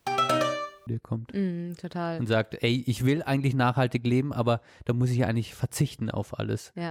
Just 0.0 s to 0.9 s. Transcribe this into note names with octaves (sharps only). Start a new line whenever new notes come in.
G4
E5
D#4
D5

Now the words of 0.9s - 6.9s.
dir kommt Mm, total. und sagt, ey, ich will eigentlich nachhaltig leben, aber da muss ich eigentlich verzichten auf alles Ja.